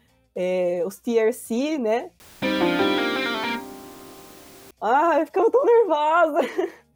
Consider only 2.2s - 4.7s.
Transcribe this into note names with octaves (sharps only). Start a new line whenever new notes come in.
G3 C4 D#4
F3 D4 F4
G3 D#4 G4
A#3
C4
A#3
A3
A#3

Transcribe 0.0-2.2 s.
É, os TRC, né?